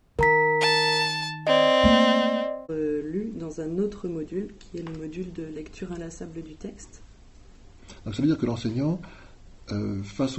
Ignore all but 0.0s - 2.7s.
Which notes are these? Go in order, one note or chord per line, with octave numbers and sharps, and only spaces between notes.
D#3 A#4 A#5 B6
A5
C4 D5 D#5
A3 A#3